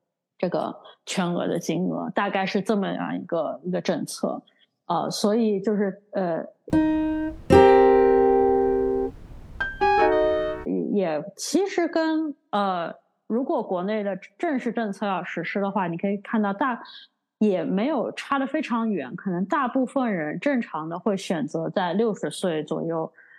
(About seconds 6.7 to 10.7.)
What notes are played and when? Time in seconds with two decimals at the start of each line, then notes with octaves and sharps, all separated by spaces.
6.73 D#4
7.50 C4 G4 A#4
9.60 G6
9.81 G4 G#5
9.98 D#4 F#4 A4
10.11 D#5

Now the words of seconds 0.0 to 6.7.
这个全额的金额，大概是这么样一个一个政策。呃，所以就是呃，